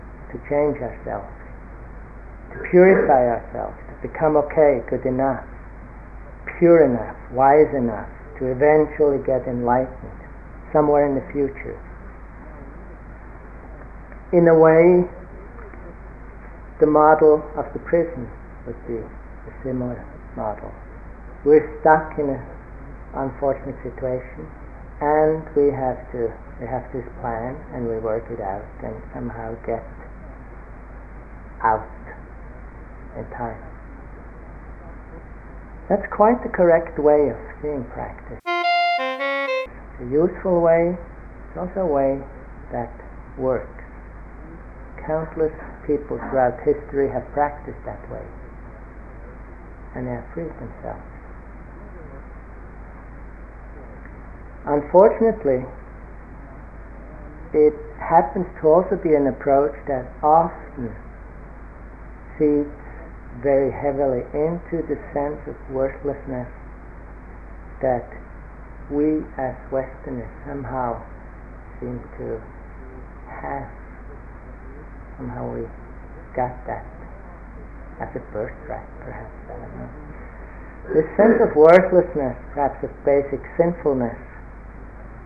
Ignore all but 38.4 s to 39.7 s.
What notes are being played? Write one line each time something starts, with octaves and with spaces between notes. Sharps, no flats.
F4
F5
C4
C#4
C5